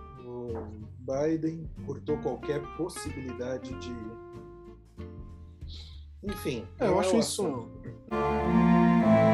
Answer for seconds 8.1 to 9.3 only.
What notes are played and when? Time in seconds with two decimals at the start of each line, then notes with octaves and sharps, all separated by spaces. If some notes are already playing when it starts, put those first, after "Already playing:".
Already playing: D2 D3 A3 D4 F4
8.44 F3 A#3 F4
9.02 A2 E3 A3 C4 E4